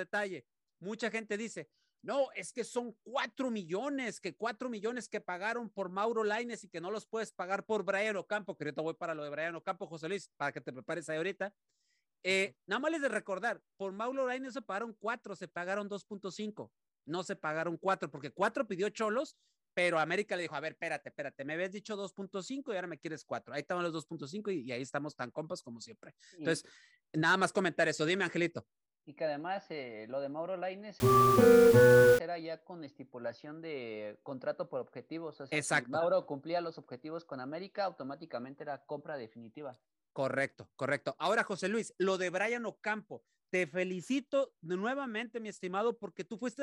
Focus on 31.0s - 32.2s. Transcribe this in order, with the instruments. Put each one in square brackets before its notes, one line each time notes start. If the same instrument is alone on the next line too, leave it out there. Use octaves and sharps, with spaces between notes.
[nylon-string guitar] B2 [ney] G4
[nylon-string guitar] G3 B3 [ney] A#4
[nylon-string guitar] B2 [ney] B4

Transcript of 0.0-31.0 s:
detalle, mucha gente dice, no, es que son cuatro millones, que cuatro millones que pagaron por Mauro Laines y que no los puedes pagar por Brian Ocampo, que ahorita voy para lo de Brian Ocampo, José Luis, para que te prepares ahí ahorita. Eh, nada más les de recordar, por Mauro Laines se pagaron cuatro, se pagaron 2.5, no se pagaron cuatro, porque cuatro pidió Cholos, pero América le dijo, a ver, espérate, espérate, me habías dicho 2.5 y ahora me quieres cuatro. Ahí estaban los 2.5 y, y ahí estamos tan compas como siempre. Entonces, nada más comentar eso. Dime, Angelito. Y que además eh, lo de Mauro Laines